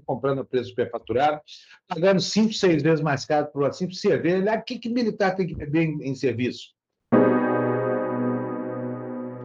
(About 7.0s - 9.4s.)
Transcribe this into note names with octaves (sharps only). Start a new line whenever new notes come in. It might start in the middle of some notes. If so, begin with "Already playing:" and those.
B2 G3 B3 C4 D#4 G#4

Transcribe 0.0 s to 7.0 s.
comprando a preço superfaturado, pagando cinco, seis vezes mais caro por uma simples cerveja. O que, que militar tem que beber em, em serviço?